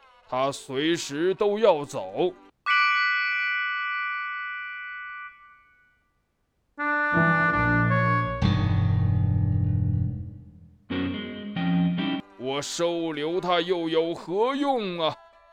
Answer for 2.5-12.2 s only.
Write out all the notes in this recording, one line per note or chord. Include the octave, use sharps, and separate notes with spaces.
D6 F#6 B6 C#7 D7 F#7
D4
E3
A#1 D4
C#5
E1 G2 D#3
F#2 B3 C#4 F#4 A#4 C5
G#3
F2 F3 C#4 D#5 G5
G3 C#4 D#4 E4 G4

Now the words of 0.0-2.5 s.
他随时都要走，